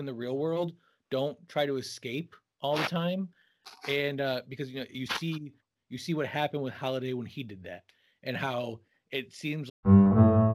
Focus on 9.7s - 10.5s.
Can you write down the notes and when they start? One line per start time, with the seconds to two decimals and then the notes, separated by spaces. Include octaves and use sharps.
9.85 G2
10.15 A2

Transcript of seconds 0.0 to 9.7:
the real world. Don't try to escape all the time, and uh, because you know you see you see what happened with Halliday when he did that, and how it seems